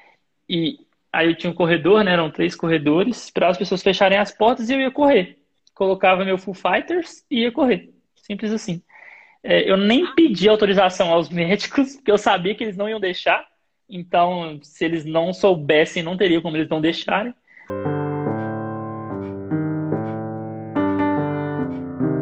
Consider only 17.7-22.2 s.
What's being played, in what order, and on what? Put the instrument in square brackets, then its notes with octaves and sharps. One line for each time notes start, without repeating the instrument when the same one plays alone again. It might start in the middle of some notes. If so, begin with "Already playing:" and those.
Already playing: [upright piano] G2 C5
D3
A2
G2
D#3
A2
G2 D4
D4
D3
F2
C3 D#3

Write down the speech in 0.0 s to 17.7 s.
E aí eu tinha um corredor, né? Eram três corredores, esperava as pessoas fecharem as portas e eu ia correr. Colocava meu Full Fighters e ia correr. Simples assim. É, eu nem pedi autorização aos médicos, porque eu sabia que eles não iam deixar. Então, se eles não soubessem, não teria como eles não deixarem.